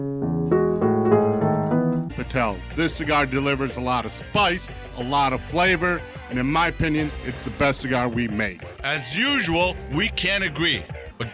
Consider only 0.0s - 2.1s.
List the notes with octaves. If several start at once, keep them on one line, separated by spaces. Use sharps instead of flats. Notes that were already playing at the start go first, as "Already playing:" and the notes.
Already playing: C#3
E2
G#3 F#4
A2 F#4
F#4
G#2 G#4
D#3 A3 A4
E3 B3 B4